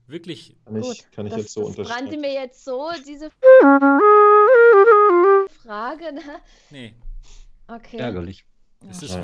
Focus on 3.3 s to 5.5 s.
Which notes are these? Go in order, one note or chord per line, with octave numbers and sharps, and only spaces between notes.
C5
C#4
C#4
G#4
C5
A#4
G4
A#4
G#4
F4
G4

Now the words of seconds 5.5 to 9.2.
Frage. Ne? nee. Okay. Ärgerlich. Es ist Ja.